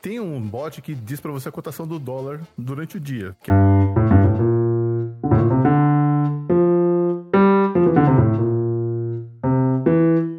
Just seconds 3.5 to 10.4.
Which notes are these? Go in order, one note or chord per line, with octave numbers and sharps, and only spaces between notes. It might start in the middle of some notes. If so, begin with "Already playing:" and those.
Already playing: G2
A2
G2
A2
A#2
D3
A2
A#2
C3
D3
F3
G3
F3
E3
D3
C3
A2
A#2
C3
E3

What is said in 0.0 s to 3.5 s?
Tem um bot que diz pra você a cotação do dólar durante o dia, que